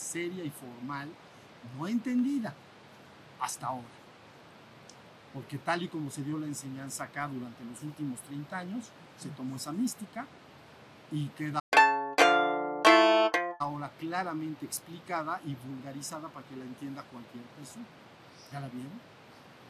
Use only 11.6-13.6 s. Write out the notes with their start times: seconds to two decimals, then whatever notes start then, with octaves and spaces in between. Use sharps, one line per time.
11.73 C#3 A5
12.18 D3 F3 A4 F5
12.85 A3 E4 F4
13.34 F3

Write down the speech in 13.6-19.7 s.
ahora claramente explicada y vulgarizada para que la entienda cualquier persona. ¿Ya la vieron?